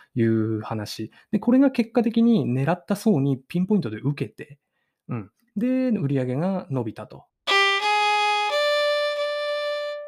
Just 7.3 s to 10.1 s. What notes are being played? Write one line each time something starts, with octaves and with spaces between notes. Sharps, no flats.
G4
G#4
D5
D5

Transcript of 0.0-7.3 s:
いう話。で、これが結果的に狙った層にピンポイントで受けて、うん。で、売り上げが伸びたと。